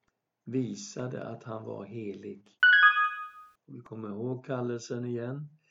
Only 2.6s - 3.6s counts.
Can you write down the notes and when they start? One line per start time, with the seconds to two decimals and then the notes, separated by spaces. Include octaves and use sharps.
2.63 F#6
2.73 G#6
2.83 D#6